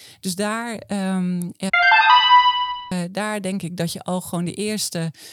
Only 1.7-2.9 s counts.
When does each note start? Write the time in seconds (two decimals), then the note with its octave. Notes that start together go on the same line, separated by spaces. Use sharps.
1.73 F5
1.82 G6
1.91 A5
2.01 D#6
2.10 B5